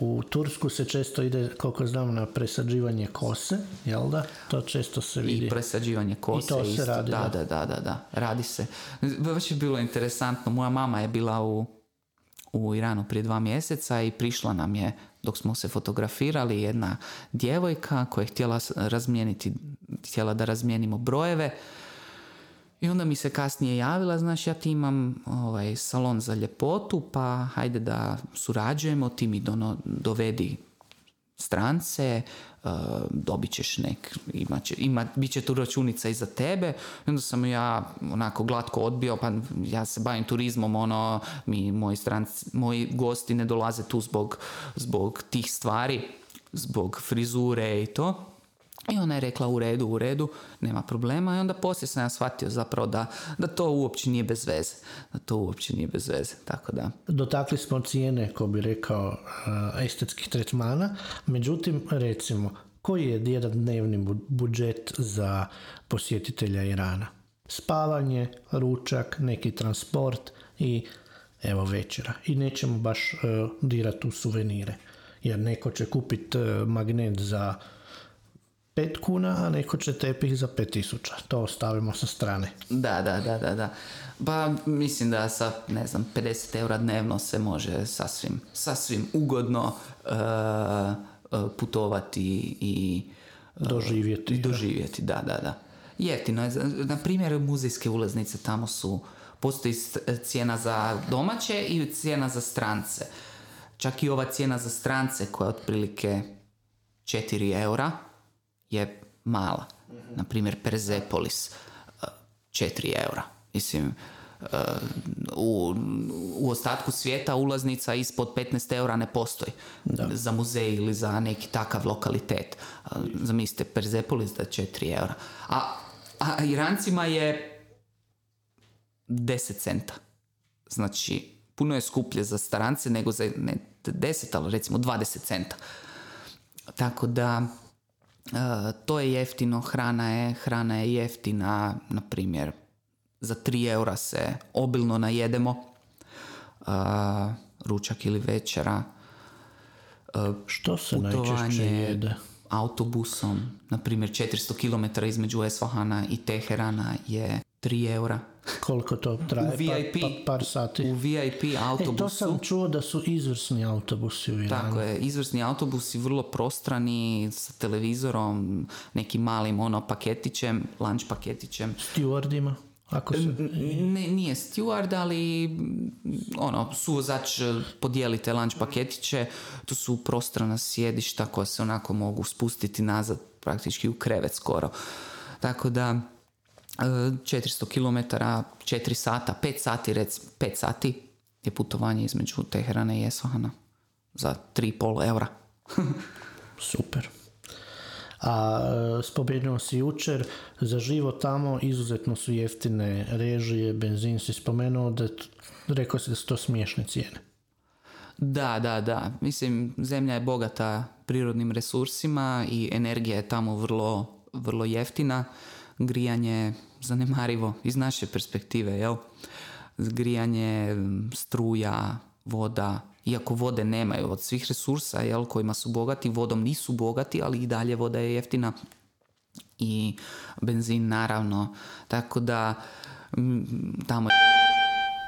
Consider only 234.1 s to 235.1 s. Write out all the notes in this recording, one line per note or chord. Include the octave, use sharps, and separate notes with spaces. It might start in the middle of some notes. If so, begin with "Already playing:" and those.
Already playing: G5